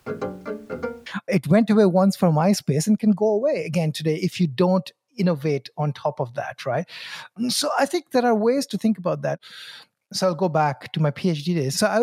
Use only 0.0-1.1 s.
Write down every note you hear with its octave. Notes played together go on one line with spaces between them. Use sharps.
A#2 C#3 E3 G#3
F#2 B2 D4 G#4 C5 G5
G#3 A3 D4
A#1 E2 B2
A#3 B3 A#4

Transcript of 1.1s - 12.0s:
It went away once from MySpace and can go away again today if you don't innovate on top of that, right? So I think there are ways to think about that so I'll go back to my PhD days. So